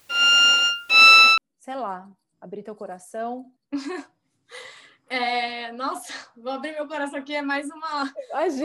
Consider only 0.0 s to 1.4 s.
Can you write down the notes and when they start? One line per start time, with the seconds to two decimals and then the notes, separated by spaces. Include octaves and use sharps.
0.13 F6
0.93 E6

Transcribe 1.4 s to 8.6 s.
sei lá, abrir teu coração. É, nossa, vou abrir meu coração aqui, é mais uma, Imagina.